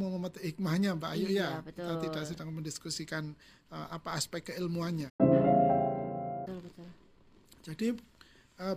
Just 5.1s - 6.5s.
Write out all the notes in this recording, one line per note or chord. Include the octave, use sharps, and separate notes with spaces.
C#3 E3 G3 C5 E5
E5
C#5 F5
E5 G5